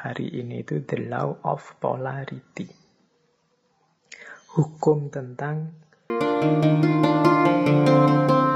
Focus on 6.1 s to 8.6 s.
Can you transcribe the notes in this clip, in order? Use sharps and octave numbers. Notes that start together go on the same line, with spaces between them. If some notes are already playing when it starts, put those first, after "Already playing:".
Already playing: A#3 F4
D4
D#3
D#3
F4
D4
F4
F3
D3
C4
C4
C4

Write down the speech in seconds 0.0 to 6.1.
hari ini itu the law of polarity. Hukum tentang